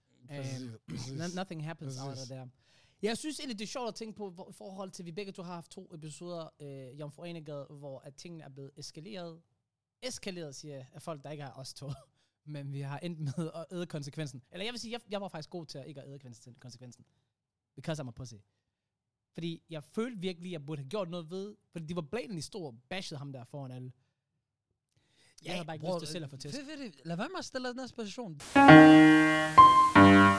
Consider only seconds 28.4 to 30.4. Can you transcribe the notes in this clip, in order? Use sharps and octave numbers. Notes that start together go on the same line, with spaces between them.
C#4
D#3
C6
G2